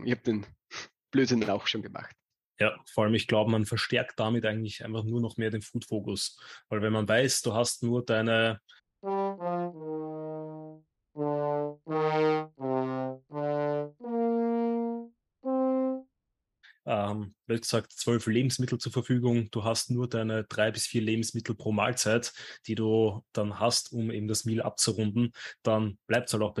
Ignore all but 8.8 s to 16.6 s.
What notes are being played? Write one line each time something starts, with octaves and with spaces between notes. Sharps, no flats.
G3
F3
D#3
D3
D#3
C3
D3
A#3
C4